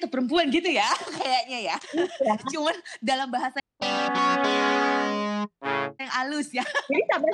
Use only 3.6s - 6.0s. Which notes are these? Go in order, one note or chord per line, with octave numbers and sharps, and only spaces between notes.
G3 B3 C#4
F#3 C#5
G#3
A2 C#3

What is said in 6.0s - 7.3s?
yang halus ya. Jadi sampai